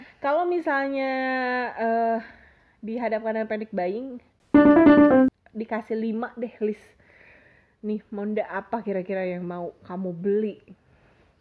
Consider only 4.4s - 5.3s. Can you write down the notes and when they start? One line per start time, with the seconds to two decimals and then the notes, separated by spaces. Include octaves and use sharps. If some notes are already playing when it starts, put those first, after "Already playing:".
4.54 D4
4.65 D4
4.76 E4
4.86 D4
4.97 D4
5.10 C4